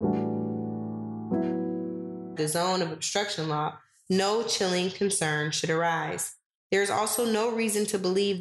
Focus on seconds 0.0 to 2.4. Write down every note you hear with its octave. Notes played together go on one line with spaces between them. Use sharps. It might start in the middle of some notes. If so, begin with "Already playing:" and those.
A2 E3 G3 D4 F#4
F#3 B3 E4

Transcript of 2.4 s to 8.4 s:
the zone of obstruction law, no chilling concern should arise. There is also no reason to believe